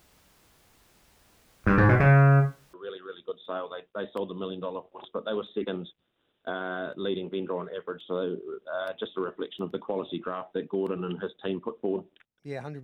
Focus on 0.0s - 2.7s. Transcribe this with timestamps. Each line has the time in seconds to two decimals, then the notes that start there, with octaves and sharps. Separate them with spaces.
1.66 G2
1.78 G#2
1.89 B2
2.00 C#3